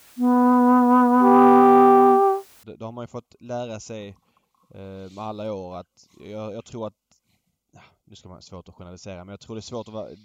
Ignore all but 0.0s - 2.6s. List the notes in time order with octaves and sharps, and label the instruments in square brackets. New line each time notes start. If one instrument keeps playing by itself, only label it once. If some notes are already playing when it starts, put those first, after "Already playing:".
[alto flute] B3
[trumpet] G4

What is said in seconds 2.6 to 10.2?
Det, det har man ju fått lära sig eh, med alla år att jag, jag tror att nu ska man svårt att generalisera men jag tror det är svårt att vara,